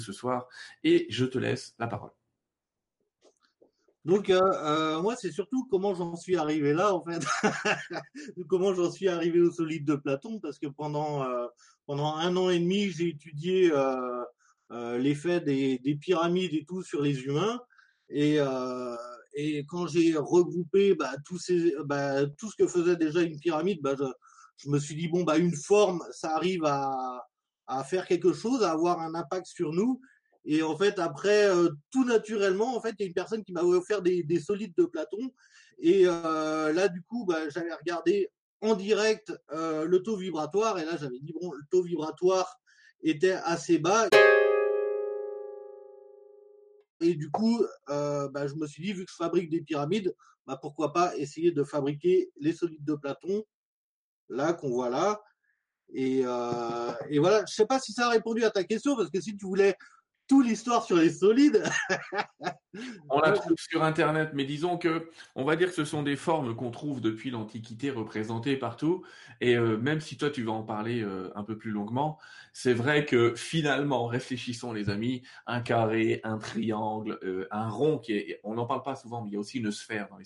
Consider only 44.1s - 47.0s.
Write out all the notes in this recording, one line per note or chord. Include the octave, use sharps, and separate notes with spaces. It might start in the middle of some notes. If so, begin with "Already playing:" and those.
G4 G#4 C5 C#5 D#5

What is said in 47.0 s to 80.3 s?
Et du coup, euh, bah, je me suis dit, vu que je fabrique des pyramides, bah, pourquoi pas essayer de fabriquer les solides de Platon, là, qu'on voit là. Et, euh, et voilà, je sais pas si ça a répondu à ta question, parce que si tu voulais toute l'histoire sur les solides. on la trouve sur Internet, mais disons que on va dire que ce sont des formes qu'on trouve depuis l'Antiquité représentées partout. Et euh, même si toi tu vas en parler euh, un peu plus longuement, c'est vrai que finalement, réfléchissons les amis, un carré, un triangle, euh, un rond qui est, on n'en parle pas souvent, mais il y a aussi une sphère dans les